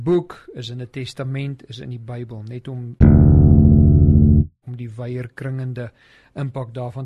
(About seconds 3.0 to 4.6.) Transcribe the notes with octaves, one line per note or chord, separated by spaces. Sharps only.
F1 D2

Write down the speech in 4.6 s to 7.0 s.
om die wyeer kringende impak daarvan